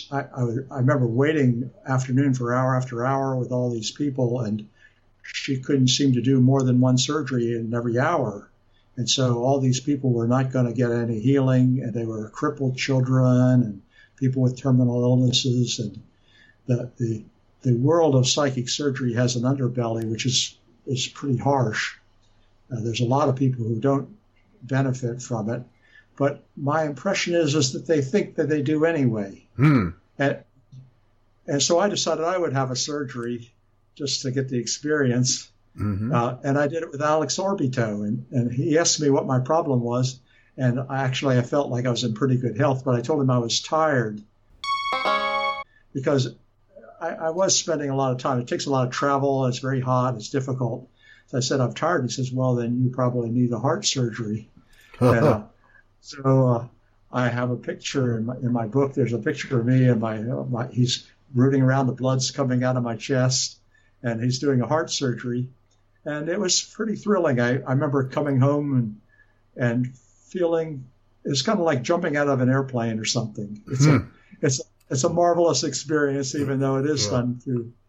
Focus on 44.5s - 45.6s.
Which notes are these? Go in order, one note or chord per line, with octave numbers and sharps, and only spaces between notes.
C#6
C4
G#3 C#4